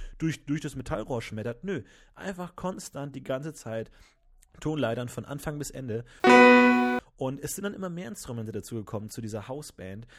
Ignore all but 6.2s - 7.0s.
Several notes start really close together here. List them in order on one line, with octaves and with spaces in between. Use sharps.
F#4 B3 B4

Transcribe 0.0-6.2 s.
durch, durch das Metallrohr schmettert. Nö, einfach konstant die ganze Zeit Tonleitern von Anfang bis Ende.